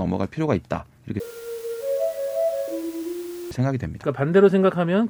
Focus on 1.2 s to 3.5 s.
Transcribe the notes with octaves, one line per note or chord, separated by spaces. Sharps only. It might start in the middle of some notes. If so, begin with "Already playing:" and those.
Already playing: A#4
A#4
C#5
E5
C#5
E5
C#5
E4
E4
F4